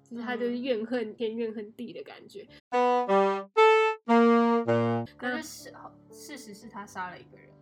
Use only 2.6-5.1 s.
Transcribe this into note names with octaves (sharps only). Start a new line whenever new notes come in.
B3
G3
A4
A#3
A#2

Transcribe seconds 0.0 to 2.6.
就是他就是怨恨天怨恨地的感觉。